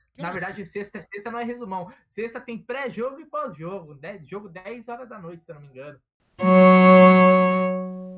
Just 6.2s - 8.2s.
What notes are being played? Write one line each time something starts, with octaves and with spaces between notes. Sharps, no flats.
F#3 C#5